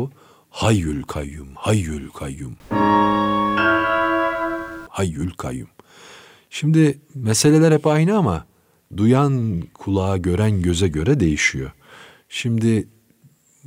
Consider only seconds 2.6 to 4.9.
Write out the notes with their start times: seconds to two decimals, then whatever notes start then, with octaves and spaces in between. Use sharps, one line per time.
2.71 G#2 C#5 A#5
3.57 E4 F6 G6 E7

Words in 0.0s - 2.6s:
bu? Hayyül kayyum, hayyül kayyum,